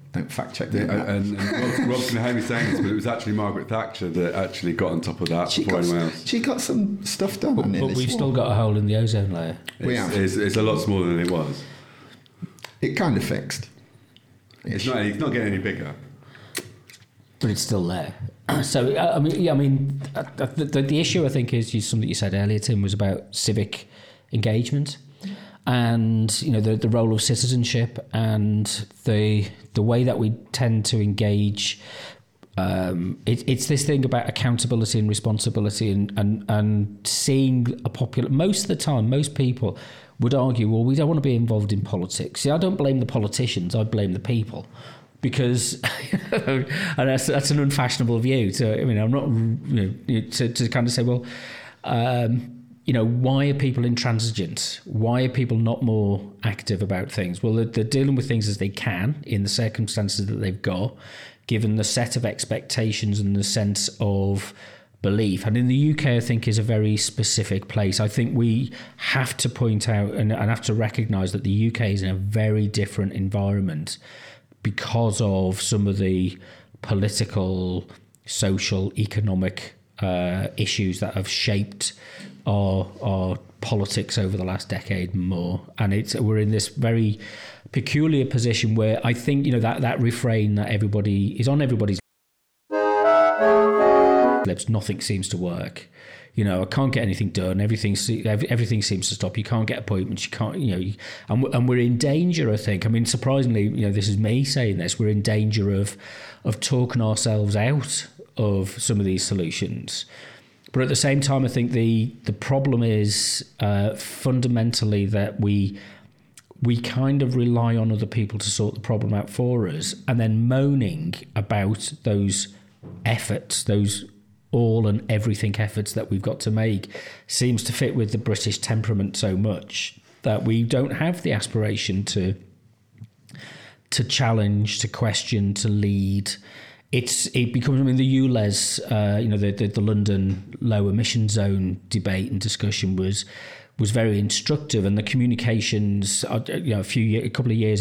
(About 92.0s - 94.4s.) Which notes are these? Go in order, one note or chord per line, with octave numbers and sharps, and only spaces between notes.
D#4 G#4 C5
E5 F#5
A3 G#4 C#5
C#4 F#4 D#5
B3